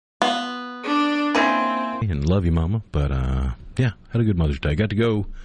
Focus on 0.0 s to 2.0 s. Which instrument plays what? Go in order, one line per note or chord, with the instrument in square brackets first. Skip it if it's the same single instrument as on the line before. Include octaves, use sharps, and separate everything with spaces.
[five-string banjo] B3 [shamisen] F4
[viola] D4 D5
[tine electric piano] A#3 E4 G#5 [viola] C4 [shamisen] C#4 D#4 B4